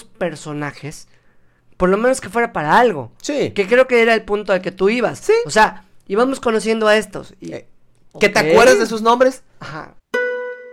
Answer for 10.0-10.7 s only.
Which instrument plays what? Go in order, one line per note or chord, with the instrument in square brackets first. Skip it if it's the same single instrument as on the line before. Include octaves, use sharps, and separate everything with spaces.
[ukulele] B4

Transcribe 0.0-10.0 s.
personajes, por lo menos que fuera para algo. Sí. Que creo que era el punto al que tú ibas. Sí. O sea, íbamos conociendo a estos. Y, Eh, ¿Que te acuerdas de sus nombres? Ajá.